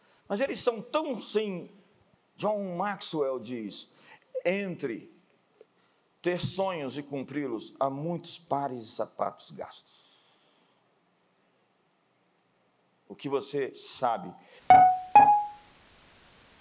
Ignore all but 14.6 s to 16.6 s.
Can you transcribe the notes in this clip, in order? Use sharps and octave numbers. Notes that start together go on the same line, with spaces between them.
F#5
G#5